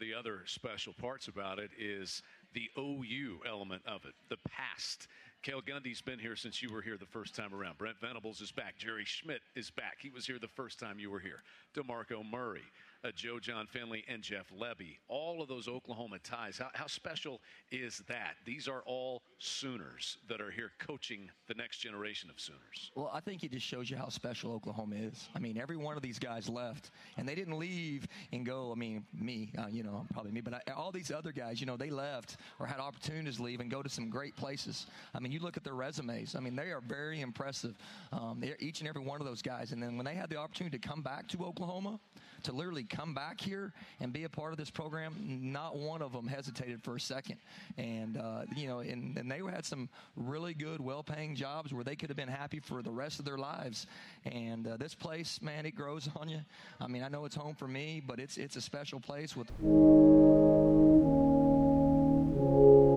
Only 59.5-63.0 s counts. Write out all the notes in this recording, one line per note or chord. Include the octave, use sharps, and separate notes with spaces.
D#3 G#3 D#4 C#5
D#2 D#3 C#4
C#3 F3 C#4 G#4